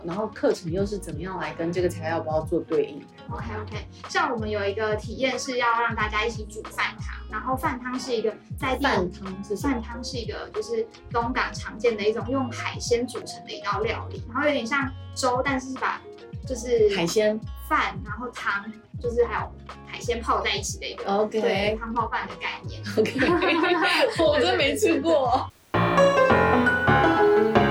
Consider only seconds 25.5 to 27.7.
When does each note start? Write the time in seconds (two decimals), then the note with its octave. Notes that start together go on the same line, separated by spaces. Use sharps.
25.74 A#1
25.97 C#5
26.17 C5
26.30 F1
26.53 B3
26.66 F#6
26.87 D2
27.04 E4
27.17 G#4
27.36 A3
27.55 C#2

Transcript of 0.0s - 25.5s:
然后课程又是怎么样来跟这个材料包做对应？OK OK，像我们有一个体验是要让大家一起煮饭汤，然后饭汤是一个在地饭汤是饭汤是一个就是东港常见的一种用海鲜煮成的一道料理，然后有点像粥，但是是把 就是海鲜饭，然后汤就是还有 海鲜泡在一起的一个 OK 对汤泡饭的概念。OK，我真没吃过。